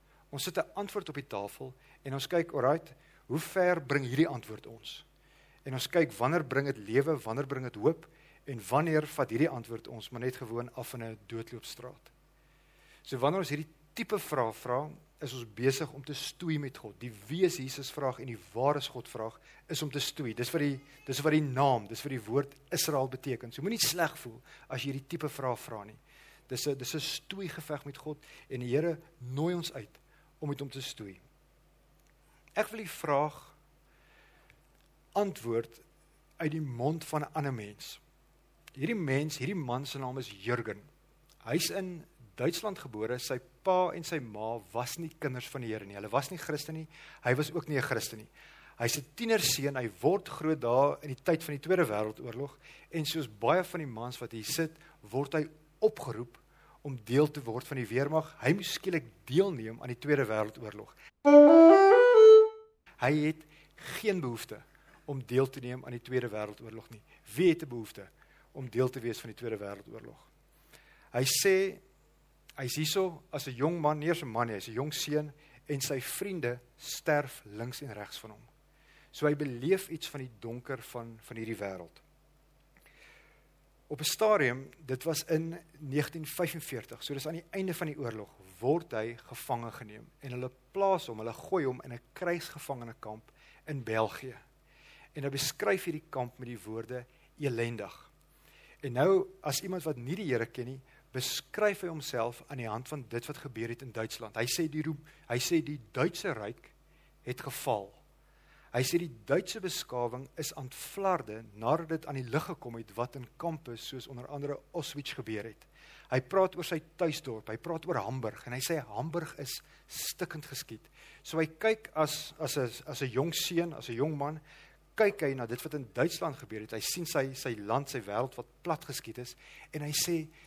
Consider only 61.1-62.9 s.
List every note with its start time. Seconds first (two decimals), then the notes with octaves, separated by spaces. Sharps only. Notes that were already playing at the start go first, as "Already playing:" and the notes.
61.26 D4
61.49 E4
61.70 G4
61.92 B4
62.14 A4